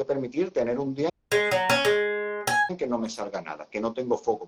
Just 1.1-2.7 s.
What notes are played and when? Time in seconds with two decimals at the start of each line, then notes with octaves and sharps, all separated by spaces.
1.32 G#3
1.51 F#3
1.70 C#4
1.85 G#3
2.47 G#5